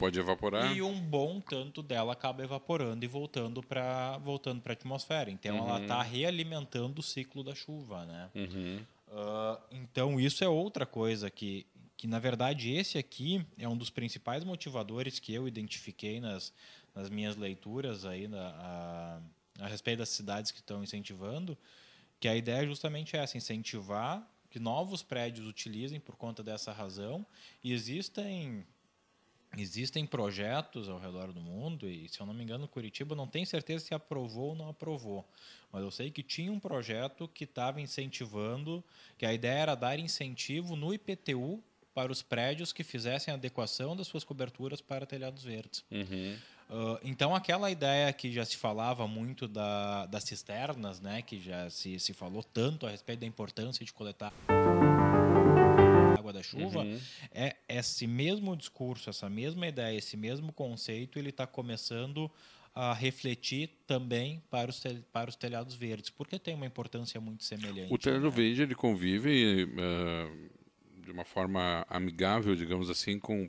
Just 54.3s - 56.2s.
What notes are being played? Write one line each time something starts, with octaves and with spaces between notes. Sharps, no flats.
G2 A4
F3
D3 A4
G2
G2 G#4
F3
G4
D3
F#4
G2
G2 G4
F3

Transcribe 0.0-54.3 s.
pode evaporar. E um bom tanto dela acaba evaporando e voltando para voltando a atmosfera. Então ela está realimentando o ciclo da chuva, né? Uhum. Ah, então isso é outra coisa que, que na verdade esse aqui é um dos principais motivadores que eu identifiquei nas, nas minhas leituras aí na, a, a respeito das cidades que estão incentivando, que a ideia é justamente essa, incentivar que novos prédios utilizem por conta dessa razão. E existem Existem projetos ao redor do mundo, e se eu não me engano, Curitiba não tenho certeza se aprovou ou não aprovou, mas eu sei que tinha um projeto que estava incentivando, que a ideia era dar incentivo no IPTU para os prédios que fizessem adequação das suas coberturas para telhados verdes. Uhum. Uh, então, aquela ideia que já se falava muito da, das cisternas, né, que já se, se falou tanto a respeito da importância de coletar